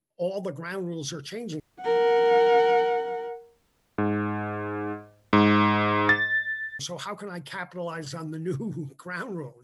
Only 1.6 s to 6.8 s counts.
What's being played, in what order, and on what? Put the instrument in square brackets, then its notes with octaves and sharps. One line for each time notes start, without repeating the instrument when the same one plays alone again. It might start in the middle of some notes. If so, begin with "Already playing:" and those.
[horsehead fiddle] A#4 F#5
[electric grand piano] G#2
G#2
A6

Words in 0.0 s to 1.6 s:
all the ground rules are changing.